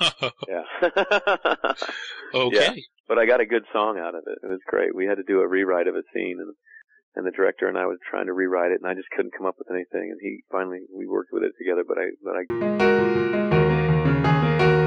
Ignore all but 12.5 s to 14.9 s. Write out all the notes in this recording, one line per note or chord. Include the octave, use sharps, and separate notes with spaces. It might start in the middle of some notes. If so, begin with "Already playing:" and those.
Already playing: A#2
G#3
G#3 F#4 A#4
A#2
A#2
G#3
D#2 F#4 A#4
A#3
D#2
C#3
D#2 G#4
A#3
D#2 F#4 A#4